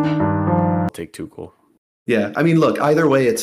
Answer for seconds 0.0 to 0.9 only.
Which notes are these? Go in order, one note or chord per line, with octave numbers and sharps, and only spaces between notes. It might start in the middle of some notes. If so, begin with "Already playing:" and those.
Already playing: D#3 D4
G2
F3